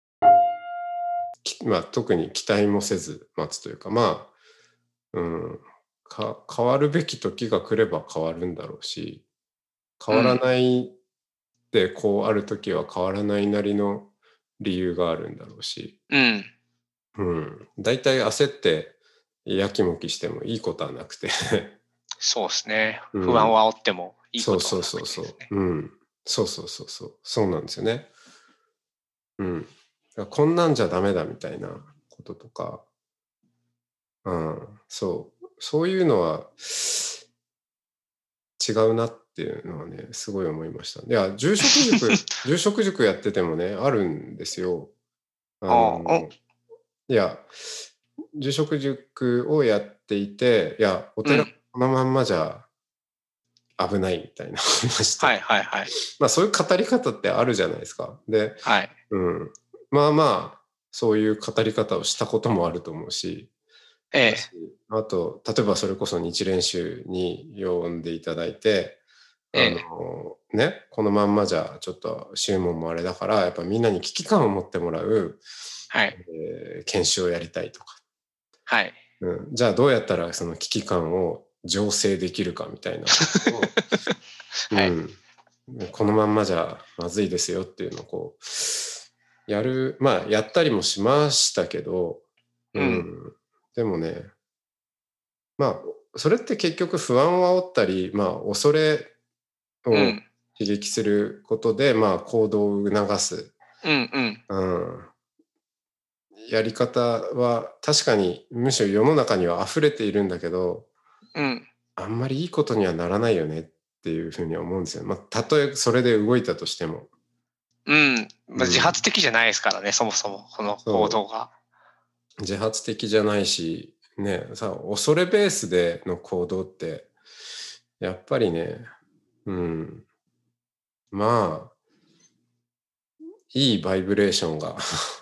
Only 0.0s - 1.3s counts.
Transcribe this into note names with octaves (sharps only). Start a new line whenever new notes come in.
F5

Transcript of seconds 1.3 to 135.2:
きまあ、特に期待もせず待つというか、まあ、うん。か、変わるべき時が来れば変わるんだろうし、変わらないで、こうある時は変わらないなりの理由があるんだろうし、うん。うん。大体焦って、やきもきしてもいいことはなくて。そうですね。うん不安を煽ってもいいそうことはそうなくてですね。そうそう。うん。そうそうそうそう。そうなんですよね。うん。こんなんじゃダメだみたいなこととか、うん。そう。そういうのは違うなっていうのはね、すごい思いました。いや、住職塾、 住職塾やっててもね、あるんですよ。あのいや、住職塾をやっていて、いや、お寺うんこのまんまじゃ危ないみたいな話とかはいはいはい。まあそういう語り方ってあるじゃないですか。で、はい。うん。まあまあ、そういう語り方をしたこともあると思うし、ええ。あと、例えばそれこそ日練習に呼んでいただいて、あええの、ね、このまんまじゃちょっと注文もあれだから、やっぱみんなに危機感を持ってもらう、はい。えー研修をやりたいとか、はい。うん、じゃあどうやったらその危機感を醸成できるかみたいなはいうん、このまんまじゃまずいですよっていうのをこう、やる、まあ、やったりもしましたけど、うん。でもね、まあ、それって結局不安を煽ったり、まあ、恐れをうん。刺激することで、まあ、行動を促す、うんうん。うん、やり方は確かにむしろ世の中には溢れているんだけど、うん。あんまりいいことにはならないよねっていうふうには思うんですよ。まあ、たとえそれで動いたとしても。うん。まあ、うん自発的じゃないですからね、そもそも、この行動が。自発的じゃないし、ね、さ、恐れベースでの行動って、やっぱりね、うん、まあ、いいバイブレーションが